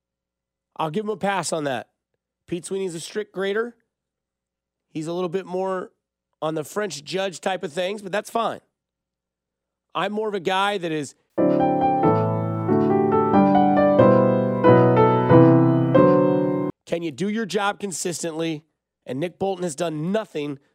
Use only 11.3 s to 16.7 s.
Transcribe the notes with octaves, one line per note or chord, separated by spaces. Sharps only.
D3 F#3 C4 E4 D5
G5
G5
A2 E3 B3 E4 A4
D3 A3 E4 F#4
G4
A4
D3 G3 D4 G5
F#5
D5
B2 G3 B3 E4 C5
B2 F#3 B3 E4 B4
A4
C3 E3 B3 E4 B4
D3 F#3 B3 C5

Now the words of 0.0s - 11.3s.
I'll give him a pass on that. Pete Sweeney's a strict grader. He's a little bit more on the French judge type of things, but that's fine. I'm more of a guy that is